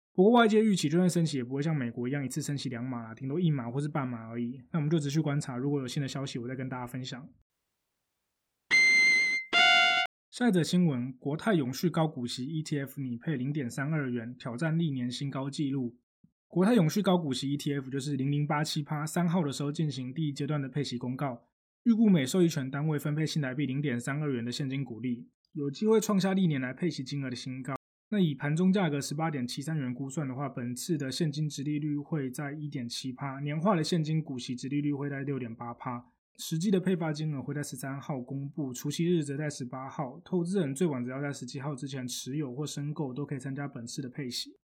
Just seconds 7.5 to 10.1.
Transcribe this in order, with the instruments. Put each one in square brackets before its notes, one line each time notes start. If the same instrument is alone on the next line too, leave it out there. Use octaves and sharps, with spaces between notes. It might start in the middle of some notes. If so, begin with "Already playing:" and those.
[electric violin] C7
F5 F#5